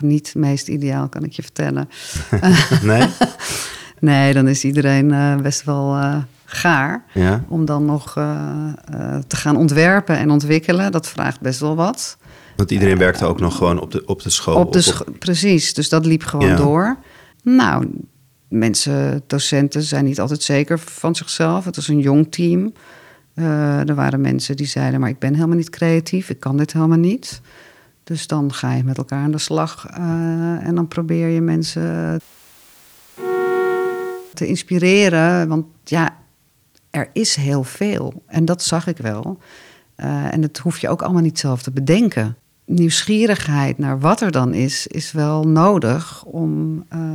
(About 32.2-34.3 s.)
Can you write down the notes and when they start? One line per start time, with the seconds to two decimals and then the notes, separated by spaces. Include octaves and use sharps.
33.22 F#4 A#4